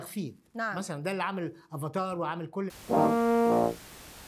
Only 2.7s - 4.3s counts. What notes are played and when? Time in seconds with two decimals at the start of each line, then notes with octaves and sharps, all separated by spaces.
2.89 A1 G2 D#3 A#3
3.47 A#1 A#2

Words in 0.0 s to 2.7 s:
فيه. نعم. مثلا ده اللي عامل أفاتار وعامل كل